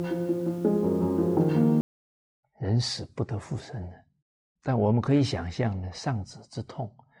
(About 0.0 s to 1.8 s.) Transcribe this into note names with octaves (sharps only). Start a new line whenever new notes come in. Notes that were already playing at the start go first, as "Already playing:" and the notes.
Already playing: F3
F3
F3
F3
G#3
F#2
F#2
F3
D#3
A#3